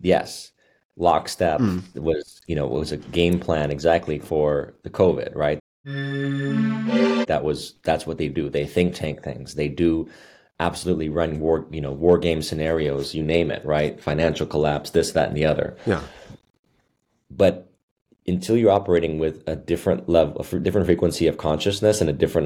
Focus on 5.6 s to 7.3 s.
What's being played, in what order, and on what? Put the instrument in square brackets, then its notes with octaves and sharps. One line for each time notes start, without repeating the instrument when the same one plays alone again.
[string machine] C#3 A6
A3
A#3 G4 B4 C5 D5 A5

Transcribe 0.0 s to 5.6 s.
Yes, lockstep mm. was you know it was a game plan exactly for the covid right?